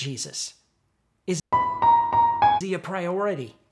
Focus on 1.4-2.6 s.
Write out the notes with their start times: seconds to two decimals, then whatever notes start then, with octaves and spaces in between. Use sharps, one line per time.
1.53 B5
1.82 A#5
2.13 A#5
2.42 G#5